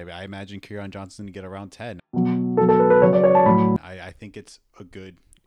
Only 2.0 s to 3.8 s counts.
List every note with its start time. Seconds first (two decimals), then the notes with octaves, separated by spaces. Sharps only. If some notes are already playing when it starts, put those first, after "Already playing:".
2.13 B2 F#3
2.57 B2 F#3 A4
2.69 A4
2.79 B4
2.90 B4
3.02 C#3 F#3 C#5
3.13 D5
3.24 C#5
3.35 A5
3.46 A2 F#3 B5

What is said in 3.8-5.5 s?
I, I think it's a good.